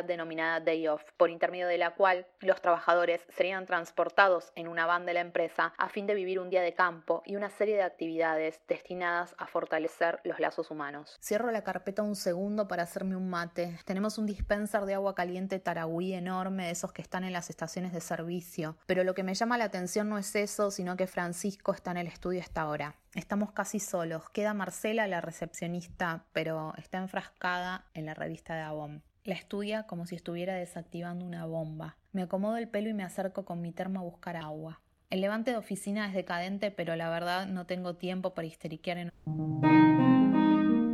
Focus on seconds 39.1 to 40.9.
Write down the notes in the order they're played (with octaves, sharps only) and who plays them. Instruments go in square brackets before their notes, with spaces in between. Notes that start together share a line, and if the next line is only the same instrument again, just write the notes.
[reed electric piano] D#3
D#3
C3
[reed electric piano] D#3 [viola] D#4
[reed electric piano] F3
C3
[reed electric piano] F3 [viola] C4
[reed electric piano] G#3
G#3
[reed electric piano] G#3 [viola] D#4
[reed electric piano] A#3